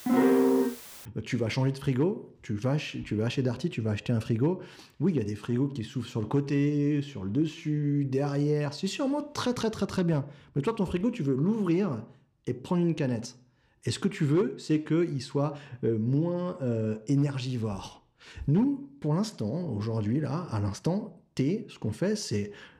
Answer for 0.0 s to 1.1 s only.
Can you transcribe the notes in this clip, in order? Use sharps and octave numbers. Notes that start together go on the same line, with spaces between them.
B3 C4 F#4 G4 A#4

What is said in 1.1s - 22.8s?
tu vas changer de frigo, tu vas, tu vas Darty, tu vas acheter un frigo. Oui, il y a des frigos qui s'ouvrent sur le côté, sur le dessus, derrière. C'est sûrement très, très, très, très bien. Mais toi, ton frigo, tu veux l'ouvrir et prendre une canette. Et ce que tu veux, c'est qu'il soit euh, moins euh, énergivore. Nous, pour l'instant, aujourd'hui, là, à l'instant T, ce qu'on fait, c'est